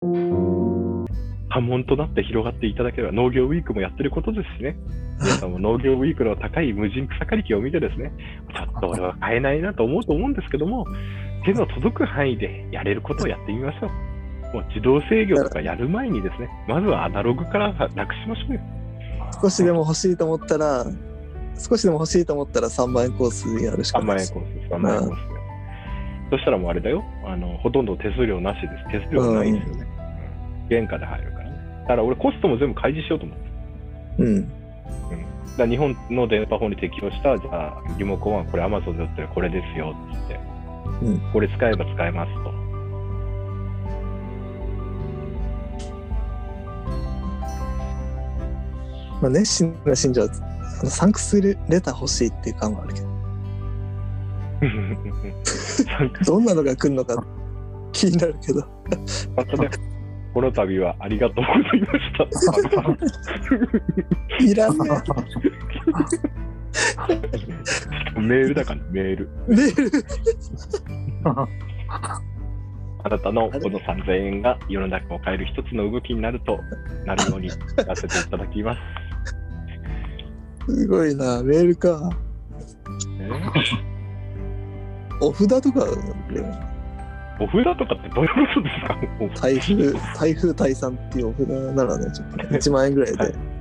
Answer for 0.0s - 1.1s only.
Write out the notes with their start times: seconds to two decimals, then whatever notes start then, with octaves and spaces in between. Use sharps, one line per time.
0.02 F3
0.31 F#2
0.60 A#3